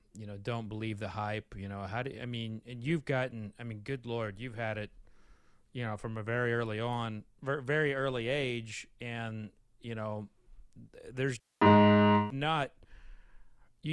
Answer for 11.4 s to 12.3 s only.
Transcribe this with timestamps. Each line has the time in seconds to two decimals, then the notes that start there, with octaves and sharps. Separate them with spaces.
11.62 G#2 G#3